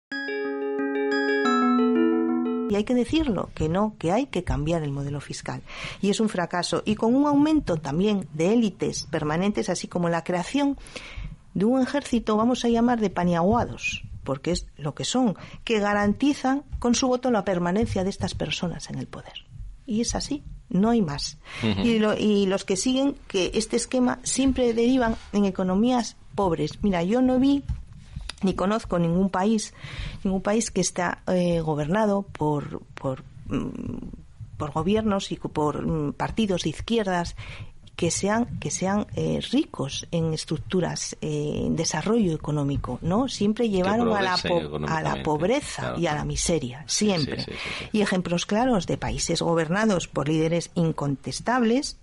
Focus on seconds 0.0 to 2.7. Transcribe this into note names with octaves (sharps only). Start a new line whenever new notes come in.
C#4 G#6
G#4
C#4
G#4
C#4
G#4
C#4 G#6
G#4 G#6
B3 E6
B3
A4
E4
B3
B3
A4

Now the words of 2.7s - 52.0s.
y hay que decirlo, que no, que hay que cambiar el modelo fiscal. Y es un fracaso. Y con un aumento también de élites permanentes, así como la creación de un ejército, vamos a llamar, de paniaguados porque es lo que son, que garantizan con su voto la permanencia de estas personas en el poder. Y es así, no hay más. y, y los que siguen que este esquema siempre derivan en economías pobres. Mira, yo no vi ni conozco ningún país, ningún país que está eh, gobernado por, por, mm, por gobiernos y por mm, partidos de izquierdas que sean que sean eh, ricos en estructuras eh, en desarrollo económico no siempre llevaron a la a la pobreza y a la miseria siempre. y ejemplos claros de países gobernados por líderes incontestables